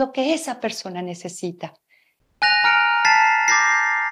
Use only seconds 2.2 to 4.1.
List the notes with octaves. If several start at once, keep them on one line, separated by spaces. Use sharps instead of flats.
G#5 F#6 A#6 F7
G#5 A#5 F6 C#7 D7
A5 A6 B6 C7
D6 G6 A6 A#6 C7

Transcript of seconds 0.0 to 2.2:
lo que esa persona necesita.